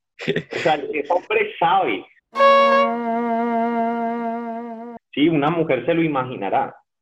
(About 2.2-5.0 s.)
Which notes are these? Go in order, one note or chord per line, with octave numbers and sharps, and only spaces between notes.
A#3 C#5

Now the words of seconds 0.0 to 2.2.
O sea, ese hombre sabe,